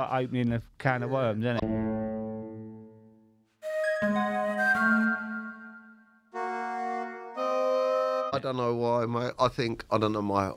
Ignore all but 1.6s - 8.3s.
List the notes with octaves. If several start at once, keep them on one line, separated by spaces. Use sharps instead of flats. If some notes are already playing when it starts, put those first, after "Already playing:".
A2
D#5
G#6
G#3 D#5
F#5
G6
A3 F6
A#3 F#4
C4 D#5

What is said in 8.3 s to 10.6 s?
I don't know why, mate. I think I don't know my.